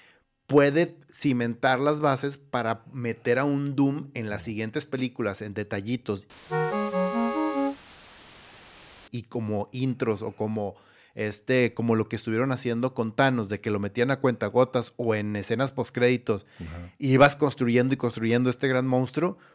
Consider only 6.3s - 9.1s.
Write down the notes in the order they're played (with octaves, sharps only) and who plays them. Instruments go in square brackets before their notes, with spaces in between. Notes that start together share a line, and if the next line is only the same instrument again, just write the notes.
[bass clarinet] D#3 [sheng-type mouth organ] F#4 A#4
[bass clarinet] G#3 [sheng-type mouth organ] G#4 C#5
[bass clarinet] F#3 [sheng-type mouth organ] G#4 C#5
[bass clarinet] A#3
D#4
C#4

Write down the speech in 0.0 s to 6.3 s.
puede cimentar las bases para meter a un Doom en las siguientes películas en detallitos